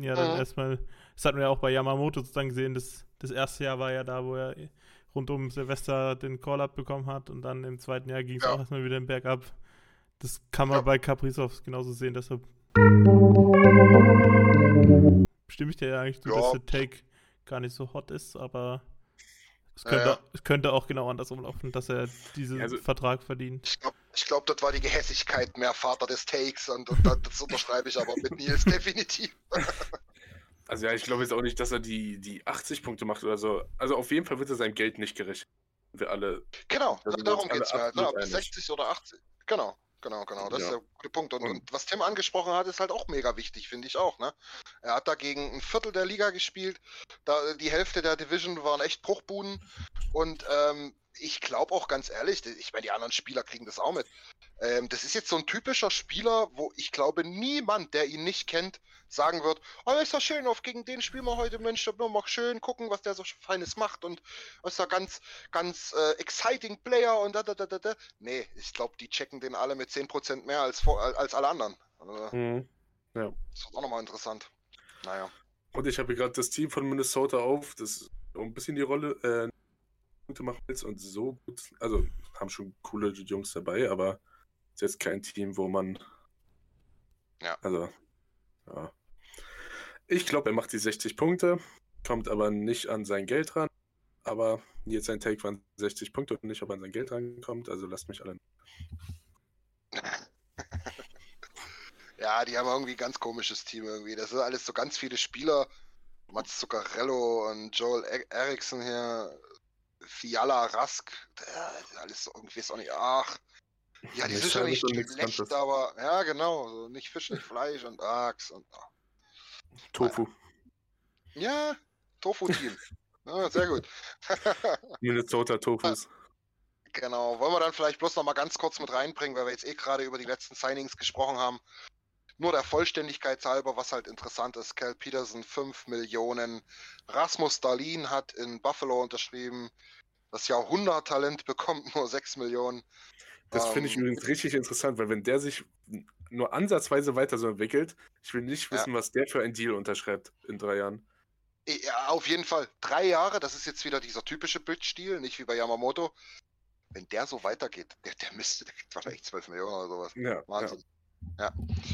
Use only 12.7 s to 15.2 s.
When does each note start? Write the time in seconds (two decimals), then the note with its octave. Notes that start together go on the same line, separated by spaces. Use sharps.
12.75 G#2 A#4
13.05 G3
13.35 G3
13.54 C#5
13.64 G#2 C5
13.94 A#3
14.24 G#2
14.54 D3
14.83 F#2